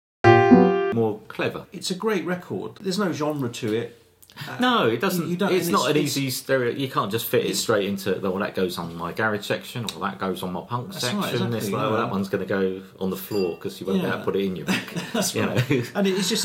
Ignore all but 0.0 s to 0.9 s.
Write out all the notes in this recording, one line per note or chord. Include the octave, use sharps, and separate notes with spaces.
A#2 F4 G4
F#3 B3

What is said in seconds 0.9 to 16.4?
more clever. It's a great record. There's no genre to it. No, it doesn't. Uh, you don't- it's and not an it's- easy stereo. You can't just fit it straight into. Well, that goes on my garage section, or that goes on my punk section. right, It's like, yeah. well, that one's going to go on the floor because you won't be able to put it in your. That's you right. know. and it's just